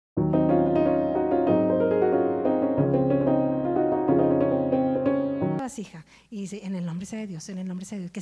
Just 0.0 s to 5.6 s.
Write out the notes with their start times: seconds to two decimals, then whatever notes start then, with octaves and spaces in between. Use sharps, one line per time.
0.17 D#2 D#3 F#3
0.33 C4 D#4
0.49 C#4 F4
0.66 F4
0.76 D#4
0.85 C#4 F4
1.15 D#4 F#4
1.31 C#4 F4
1.47 G#2 F#3 C4 D#4
1.70 C5
1.80 A#4
1.91 G#4
2.02 F#4
2.12 C#4 F4
2.45 C4 D#4
2.62 C#4
2.77 C#2 C#3 F3 C#4
2.94 C4
3.10 C#4
3.21 C#4
3.26 C4 D#4
3.64 F4
3.76 D#4 F#4
3.92 D#4 F#4
4.08 F2 C#3 F3 C#4 F4
4.19 C4 D#4
4.30 C#4
4.41 C#4
4.51 C4
4.72 C4
4.95 C4
5.06 C#4
5.41 D#3 F#3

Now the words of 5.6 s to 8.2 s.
vasija. Y dice, en el nombre sea de Dios, en el nombre que